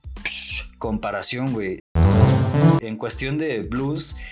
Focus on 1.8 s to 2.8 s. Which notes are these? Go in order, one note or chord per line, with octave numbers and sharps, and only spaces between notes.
E2
G2
A2
C3
D3
E3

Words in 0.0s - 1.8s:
psh, comparación, güey.